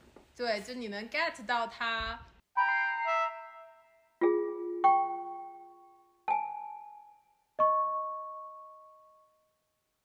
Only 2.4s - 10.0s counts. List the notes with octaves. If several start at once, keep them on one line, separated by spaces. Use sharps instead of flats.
G5 A#5 B5
C7
E5
F4 G#4
G5 C#6
G#5 A5
D#5 C#6